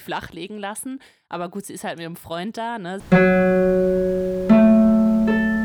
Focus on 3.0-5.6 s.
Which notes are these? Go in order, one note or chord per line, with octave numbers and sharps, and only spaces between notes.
F#3
A3
A4